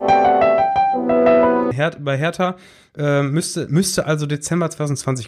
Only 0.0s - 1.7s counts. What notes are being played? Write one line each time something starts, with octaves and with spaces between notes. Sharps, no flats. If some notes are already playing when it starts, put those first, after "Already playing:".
Already playing: B2 A3 C4 G4 D5
G5
F#5
E5
G5
G5
C3 F#3 B3 E4
E5
E5
B4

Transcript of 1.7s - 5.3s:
Her bei Hertha äh, müsste, müsste also Dezember 2020,